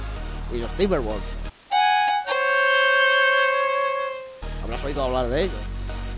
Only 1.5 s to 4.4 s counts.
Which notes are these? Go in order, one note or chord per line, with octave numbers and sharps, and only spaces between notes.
F#5 G#5
C5 C#5 G6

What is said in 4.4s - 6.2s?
Habrás oído hablar de ellos.